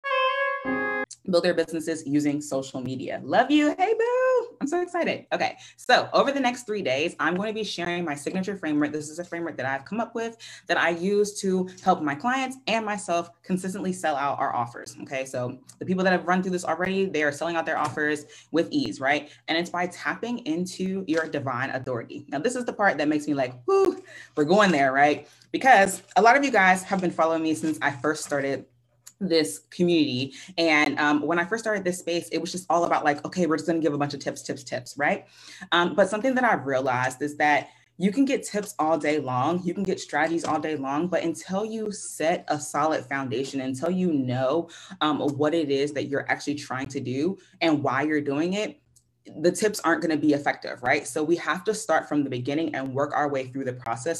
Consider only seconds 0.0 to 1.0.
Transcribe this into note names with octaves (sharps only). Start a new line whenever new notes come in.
C#5
C5
C#5
C4 G#4